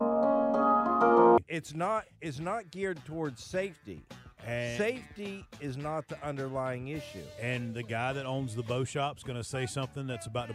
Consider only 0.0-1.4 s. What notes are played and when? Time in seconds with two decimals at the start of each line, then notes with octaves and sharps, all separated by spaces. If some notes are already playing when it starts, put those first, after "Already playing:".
Already playing: C#3 G#3 A#3 A#4
0.23 C#4
0.54 C#4 G#4
0.86 F4
1.01 A#3 A#4
1.17 F3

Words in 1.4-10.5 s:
it, it's not it's not geared towards safety. And- safety is not the underlying issue. and the guy that owns the bow shop's going to say something that's about to